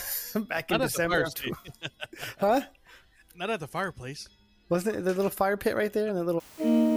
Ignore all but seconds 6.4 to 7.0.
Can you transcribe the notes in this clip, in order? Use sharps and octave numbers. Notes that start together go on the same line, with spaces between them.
A#3 D#4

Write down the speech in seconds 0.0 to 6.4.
back in Not at the December, huh? Not at the fireplace. Wasn't it the little fire pit right there and the little?